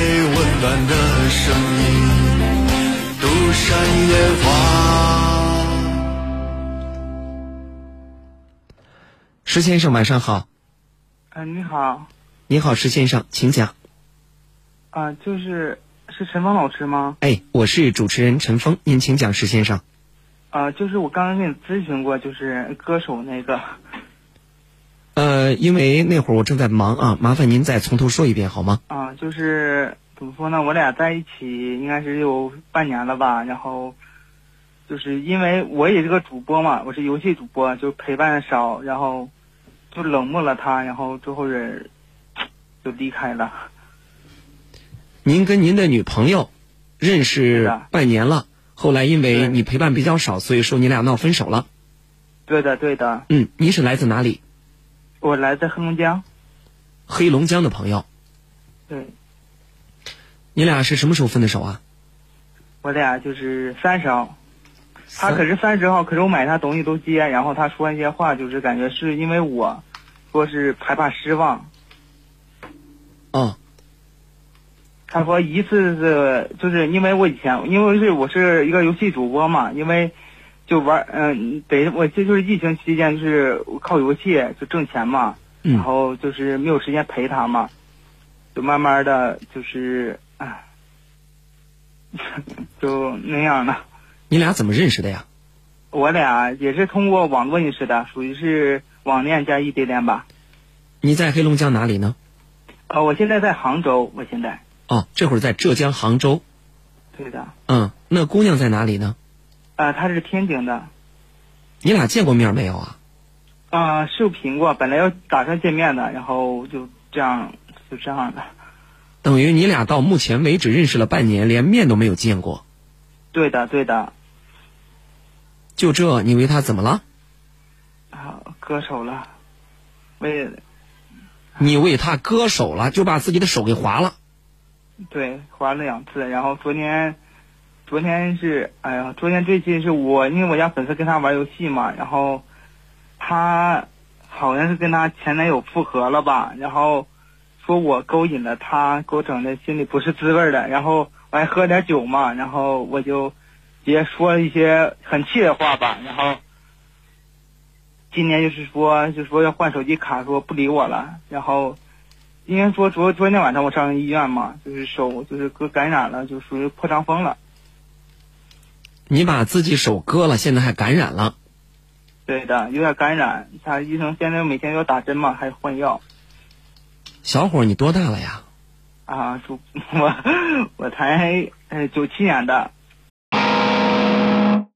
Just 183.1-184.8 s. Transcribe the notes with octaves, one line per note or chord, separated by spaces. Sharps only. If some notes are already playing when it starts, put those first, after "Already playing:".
G#3 B3 C4 A#4 B4 D#5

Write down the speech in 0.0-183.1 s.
温暖的声音，独山烟花。石先生，晚上好。嗯，你好。你好，石先生，请讲。啊，就是是陈峰老师吗？哎，我是主持人陈峰，您请讲，石先生。啊、就是我刚刚跟你咨询过，就是歌手那个，呃，因为那会儿我正在忙啊，麻烦您再从头说一遍好吗？啊、就是怎么说呢？我俩在一起应该是有半年了吧，然后就是因为我也是个主播嘛，我是游戏主播，就陪伴少，然后就冷漠了他，然后最后人就离开了。您跟您的女朋友认识半年了，后来因为你陪伴比较少，所以说你俩闹分手了。对的，对的，嗯，您是来自哪里？我来自黑龙江，黑龙江的朋友。对你俩是什么时候分的手啊？我俩就是三十号。他可是三十号，可是我买他东西都接，然后他说一些话，就是感觉是因为我，说是害怕失望。哦，他说一次是就是因为我以前因为是我是一个游戏主播嘛，因为就玩嗯、得我这就是疫情期间就是靠游戏就挣钱嘛，然嗯，后就是没有时间陪他嘛，就慢慢的就是唉，就那样了。你俩怎么认识的呀？我俩也是通过网络认识的，属于是网恋加异地恋吧。你在黑龙江哪里呢？呃，我现在在杭州，我现在哦，这会儿在浙江杭州。对的，嗯，那姑娘在哪里呢？呃，她是天津的，你俩见过面没有啊？啊、视频过，本来要打算见面的，然后就这样就这样的。等于你俩到目前为止认识了半年，连面都没有见过。对的，对的，就这，你为他怎么了？啊，割手了，为你为他割手了，就把自己的手给划了。对还了两次，然后昨天，昨天是哎呀，昨天最近是我，因为我家粉丝跟他玩游戏嘛，然后他好像是跟他前男友复合了吧，然后说我勾引了他，给我整的心里不是滋味的，然后我还喝点酒嘛，然后我就直接说了一些很气的话吧，然后今年就是说，就说要换手机卡，说不理我了，然后。应该说昨昨天晚上我上医院嘛，就是手就是割感染了，就属于破伤风了。你把自己手割了，现在还感染了。对的，有点感染。他医生现在每天要打针嘛，还换药小伙，你多大了呀？啊。主我我才呃九七年的，